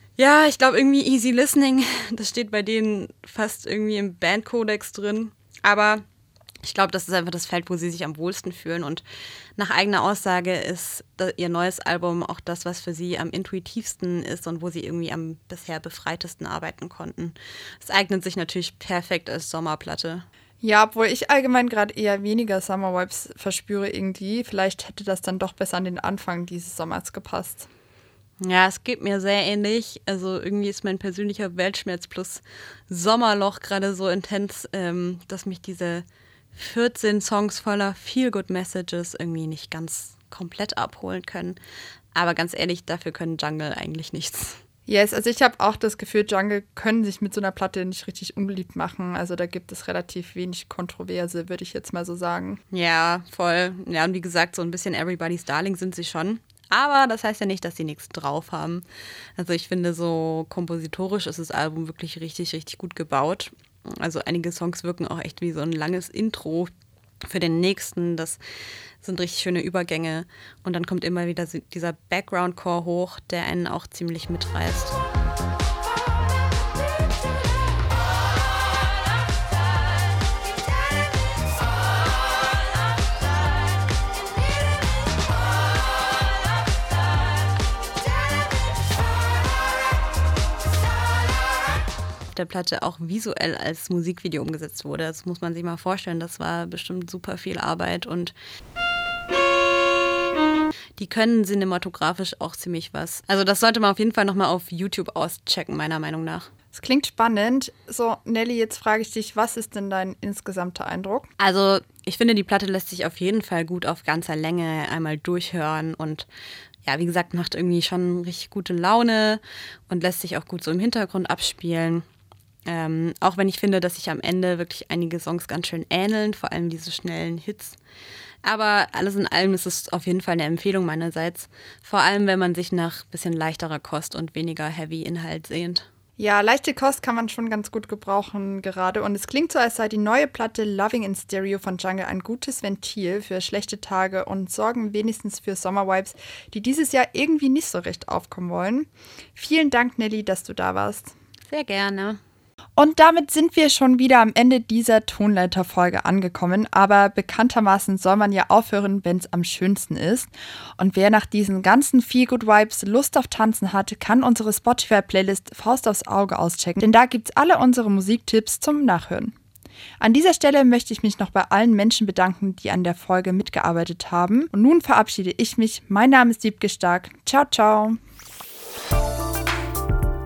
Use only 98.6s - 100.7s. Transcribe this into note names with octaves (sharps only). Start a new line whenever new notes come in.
F5
F4 C#5
D#4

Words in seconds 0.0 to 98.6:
Ja, ich glaube irgendwie easy listening, das steht bei denen fast irgendwie im Bandkodex drin. Aber ich glaube, das ist einfach das Feld, wo sie sich am wohlsten fühlen. Und nach eigener Aussage ist ihr neues Album auch das, was für sie am intuitivsten ist und wo sie irgendwie am bisher befreitesten arbeiten konnten. Es eignet sich natürlich perfekt als Sommerplatte. Ja, obwohl ich allgemein gerade eher weniger Summer Vibes verspüre irgendwie. Vielleicht hätte das dann doch besser an den Anfang dieses Sommers gepasst. Ja, es geht mir sehr ähnlich. Also irgendwie ist mein persönlicher Weltschmerz plus Sommerloch gerade so intens, ähm, dass mich diese 14 Songs voller Feel-Good-Messages irgendwie nicht ganz komplett abholen können. Aber ganz ehrlich, dafür können Jungle eigentlich nichts. Yes, also ich habe auch das Gefühl, Jungle können sich mit so einer Platte nicht richtig unbeliebt machen. Also da gibt es relativ wenig Kontroverse, würde ich jetzt mal so sagen. Ja, voll. Ja, und wie gesagt, so ein bisschen Everybody's Darling sind sie schon. Aber das heißt ja nicht, dass sie nichts drauf haben. Also ich finde, so kompositorisch ist das Album wirklich richtig, richtig gut gebaut. Also einige Songs wirken auch echt wie so ein langes Intro für den nächsten. Das sind richtig schöne Übergänge. Und dann kommt immer wieder dieser Background-Core hoch, der einen auch ziemlich mitreißt. Der Platte auch visuell als Musikvideo umgesetzt wurde. Das muss man sich mal vorstellen. Das war bestimmt super viel Arbeit und